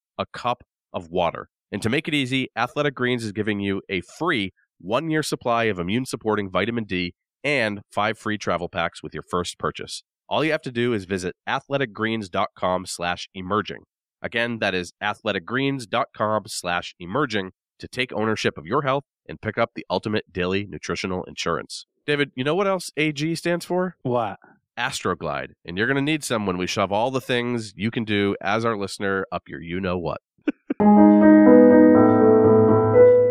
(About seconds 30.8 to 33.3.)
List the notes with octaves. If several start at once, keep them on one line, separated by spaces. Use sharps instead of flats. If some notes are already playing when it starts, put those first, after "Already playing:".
Already playing: G#3 G#4
D#4
D#4
B3
D#4
A2
A3
A2
A2
B4